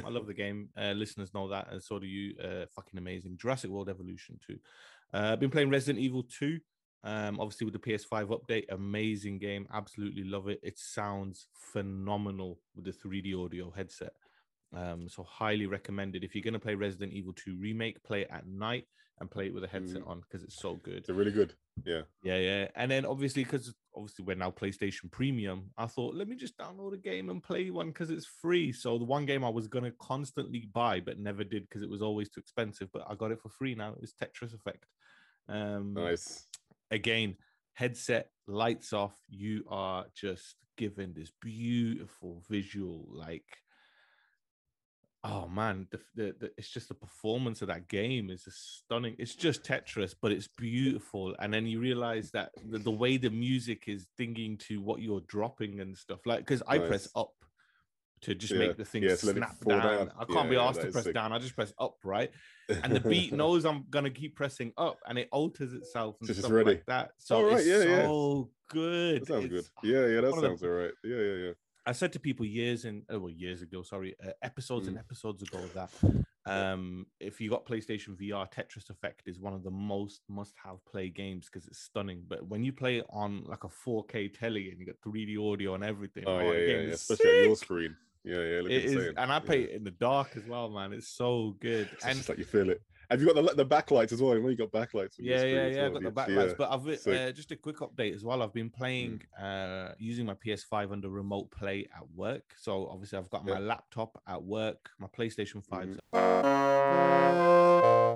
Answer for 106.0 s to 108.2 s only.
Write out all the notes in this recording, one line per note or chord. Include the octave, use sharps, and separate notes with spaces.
F#2 A#3
C#3 C#4
F3
C5
A#2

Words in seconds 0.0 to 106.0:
I love the game. Uh, listeners know that, and so do you. Uh, fucking amazing. Jurassic World Evolution 2. Uh, been playing Resident Evil 2. Um, obviously with the PS5 update, amazing game. Absolutely love it. It sounds phenomenal with the 3D audio headset. Um, so highly recommended. If you're gonna play Resident Evil 2 remake, play it at night and play it with a headset on because it's so good. They're really good. Yeah. Yeah, yeah. And then obviously, because obviously we're now PlayStation Premium, I thought, let me just download a game and play one because it's free. So the one game I was gonna constantly buy but never did because it was always too expensive, but I got it for free now. It's Tetris Effect. Um Nice. Again, headset, lights off, you are just given this beautiful visual, like oh man, the, the, the it's just the performance of that game is just stunning. It's just Tetris, but it's beautiful. And then you realize that the, the way the music is thinking to what you're dropping and stuff, like because I press up to just Yeah, make the thing yeah, to let it snap down. down. I can't Yeah, be asked to press sick. down. I just press up, right? and the beat knows I'm gonna keep pressing up, and it alters itself and it's stuff ready. like that. So All right, it's so good. That sounds good. Yeah, yeah, that of the- sounds all right. Yeah, yeah, yeah. I said to people years and oh, well, years ago, sorry, uh, episodes and Mm. episodes ago that um, if you got PlayStation VR, Tetris Effect is one of the most must-have play games because it's stunning. But when you play it on like a 4K telly and you got 3D audio and everything, Oh, the yeah, yeah, yeah. Especially on your screen. Yeah, yeah. Look It is, insane. and I play Yeah. it in the dark as well, man. It's so good. It's and just like you feel it. Have you got the the backlights as well? You know you got backlights. yeah, yeah, yeah. I've got the yeah. backlights, but I've uh, just a quick update as well. I've been playing Mm. uh using my PS5 under remote play at work. So obviously I've got my Yeah. laptop at work, my PlayStation 5's Mhm.